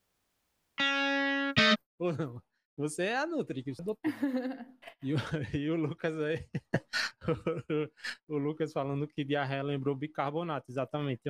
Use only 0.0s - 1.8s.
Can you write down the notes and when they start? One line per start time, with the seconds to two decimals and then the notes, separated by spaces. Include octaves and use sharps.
0.80 C#4
1.58 A3 D#5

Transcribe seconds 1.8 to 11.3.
Ou não? Você é a Nutri, que você doutor. e, o, e o Lucas aí. o, Lucas falando que diarreia lembrou bicarbonato, exatamente.